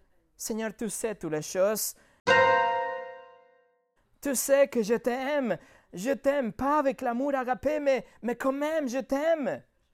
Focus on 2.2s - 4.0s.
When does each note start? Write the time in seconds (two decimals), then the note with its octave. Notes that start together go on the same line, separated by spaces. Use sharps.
2.27 B4 C5 F5 A#5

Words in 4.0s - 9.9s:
tu sais que je t'aime, je t'aime pas avec l'amour agapé, mais, mais quand même, je t'aime.